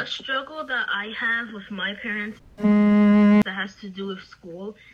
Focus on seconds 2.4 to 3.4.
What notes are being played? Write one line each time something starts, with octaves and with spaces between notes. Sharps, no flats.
G#3